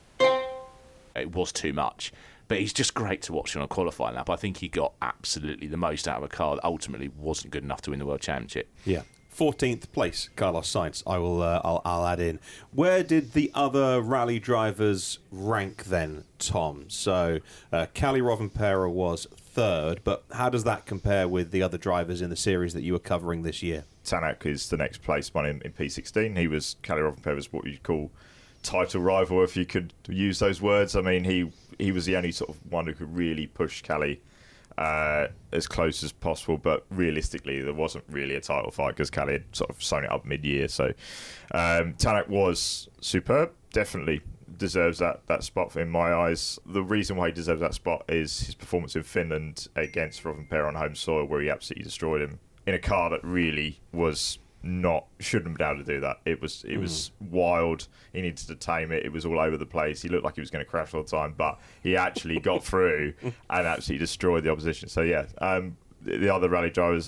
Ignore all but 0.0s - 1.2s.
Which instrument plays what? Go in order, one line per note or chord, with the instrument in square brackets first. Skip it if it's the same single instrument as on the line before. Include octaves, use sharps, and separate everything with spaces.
[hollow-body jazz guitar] C5 G5